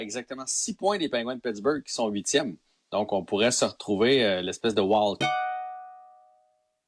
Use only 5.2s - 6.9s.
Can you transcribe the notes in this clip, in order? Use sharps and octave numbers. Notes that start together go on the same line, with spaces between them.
D#5 F#5 D6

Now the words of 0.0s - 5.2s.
exactement six points des Penguins de Pittsburgh qui sont huitièmes. Donc on pourrait se retrouver euh, l'espèce de wild